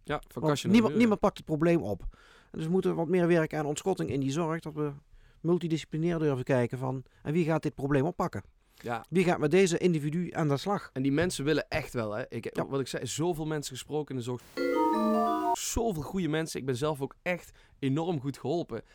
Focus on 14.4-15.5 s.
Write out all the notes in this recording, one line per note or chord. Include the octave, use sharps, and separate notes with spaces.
C#4 F4 A4 B4 C5
D#4 E4 A#5
A3 A4 D#5 D6
F5 B5 D6
D#4 F#4
F5 A#5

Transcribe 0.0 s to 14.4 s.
Ja, van Want niemand, niemand pakt het probleem op. En dus we moeten wat meer werken aan ontschotting in die zorg. Dat we multidisciplinair durven kijken van, en wie gaat dit probleem oppakken? Ja, Wie gaat met deze individu aan de slag? En die mensen willen echt wel, hè. Ik, Ja. Wat ik zei, zoveel mensen gesproken in de zorg.